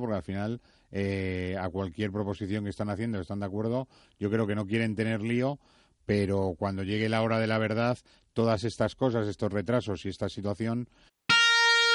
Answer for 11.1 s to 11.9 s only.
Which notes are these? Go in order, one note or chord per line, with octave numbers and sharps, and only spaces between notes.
A#4